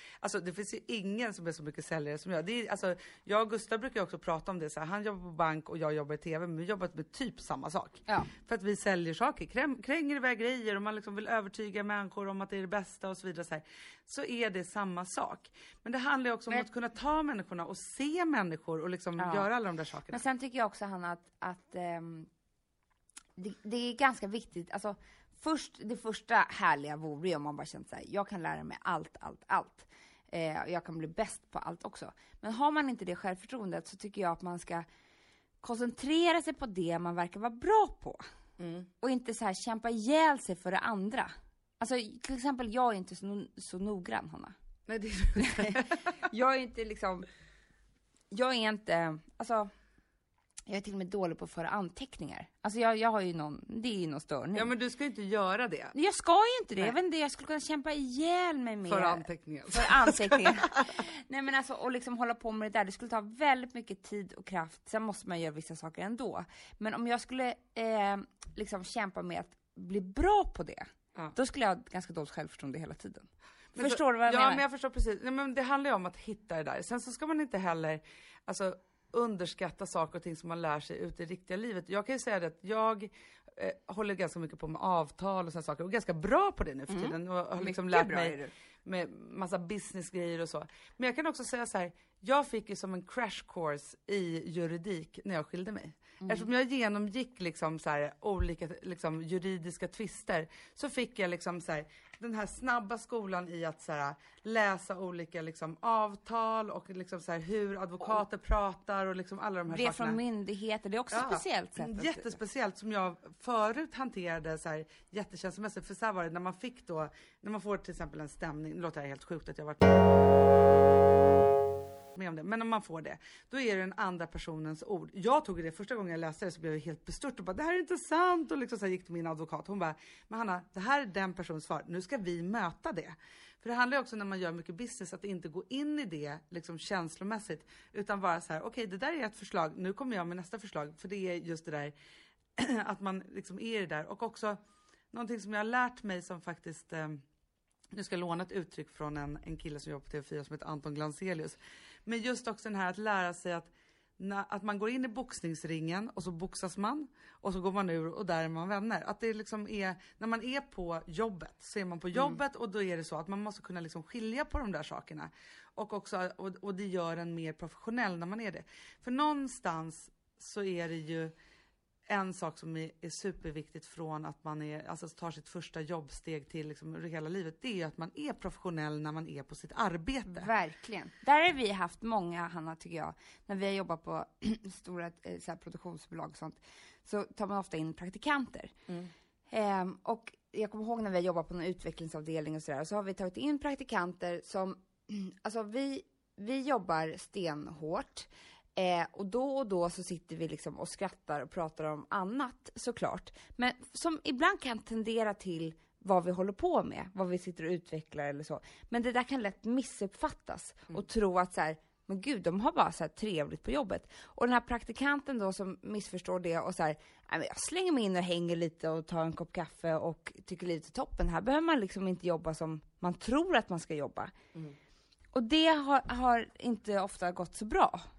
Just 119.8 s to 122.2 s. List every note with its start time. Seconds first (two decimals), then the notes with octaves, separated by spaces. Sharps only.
119.81 F#2 C#3 A#4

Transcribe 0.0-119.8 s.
Alltså det finns ju ingen som är så mycket säljare som jag. Det är, alltså, jag och Gustav brukar också prata om det, så här, han jobbar på bank och jag jobbar i TV, men vi jobbar med typ samma sak. Ja. För att vi säljer saker, kräm, kränger iväg grejer och man liksom vill övertyga människor om att det är det bästa och så vidare. Så, här. så är det samma sak. Men det handlar ju också om Men- att kunna ta människorna och se människor och liksom Ja. göra alla de där sakerna. Men sen tycker jag också Hanna att, att ehm, det, det är ganska viktigt, alltså först, det första härliga vore ju om man bara kände såhär, jag kan lära mig allt, allt, allt. Eh, jag kan bli bäst på allt också. Men har man inte det självförtroendet så tycker jag att man ska koncentrera sig på det man verkar vara bra på. Och inte så här kämpa ihjäl sig för det andra. Alltså till exempel, jag är inte så, så noggrann Hanna. Nej, det är... Jag är inte liksom, jag är inte, alltså, jag är till och med dålig på att föra anteckningar. Alltså jag, jag har ju någon, det är ju någon störning. Ja men du ska ju inte göra det. Jag ska ju inte det, jag Nej. vet inte, jag skulle kunna kämpa ihjäl mig med För anteckningar. för anteckningar. Nej men alltså, och liksom hålla på med det där, det skulle ta väldigt mycket tid och kraft. Sen måste man göra vissa saker ändå. Men om jag skulle eh, liksom kämpa med att bli bra på det, Ja. då skulle jag ha ganska dåligt självförtroende hela tiden. Men Förstår så- du vad jag ja, menar? men jag förstår precis. Nej, men det handlar ju om att hitta det där. Sen så ska man inte heller alltså, underskatta saker och ting som man lär sig ute i riktiga livet. Jag kan ju säga det att jag eh, håller ganska mycket på med avtal och sådana saker och är ganska bra på det nu för tiden. Och har liksom Mm. Mycket lärt bra är mig. Med massa businessgrejer och så. Men jag kan också säga så här, jag fick ju som en crash course i juridik när jag skilde mig. Mm. Eftersom jag genomgick liksom så här, olika liksom, juridiska tvister så fick jag liksom så här, den här snabba skolan i att så här, läsa olika liksom, avtal och liksom så här, hur advokater pratar och liksom alla de här Det sakerna. från myndigheter, det är också Ja, speciellt sätt. Jättespeciellt som jag förut hanterade så här jättekänslomässigt. För så här var det när man fick då, när man får till exempel en stämning beskrivning, det låter helt sjukt att jag varit